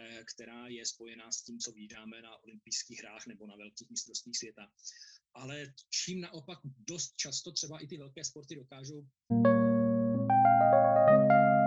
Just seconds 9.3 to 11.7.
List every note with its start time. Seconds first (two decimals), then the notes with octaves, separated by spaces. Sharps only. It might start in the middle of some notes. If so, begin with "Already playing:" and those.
Already playing: A#2 G3 A#3
9.45 C#5
10.14 A#2 G#3 C4
10.30 G5
10.45 F5
10.61 D#5
10.73 C#5
10.84 C#5
10.96 D#5
11.07 C#3 G#3 C4 D#5
11.30 F5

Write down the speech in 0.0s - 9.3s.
která je spojená s tím, co vydáme na olympijských hrách nebo na velkých mistrovstvích světa. Ale čím naopak dost často třeba i ty velké sporty dokážou